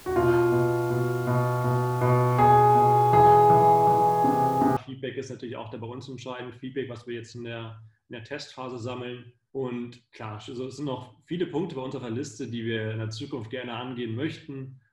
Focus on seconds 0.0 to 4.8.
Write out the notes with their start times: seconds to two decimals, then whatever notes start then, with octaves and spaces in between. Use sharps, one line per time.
0.06 F#4
0.16 B2 F4
0.52 B2
0.90 B2
1.27 B2
1.64 B2
2.01 B2
2.39 B2 G#4
2.75 B2
3.13 E3 G#4
3.50 E3
3.87 E3
4.24 C3
4.61 C3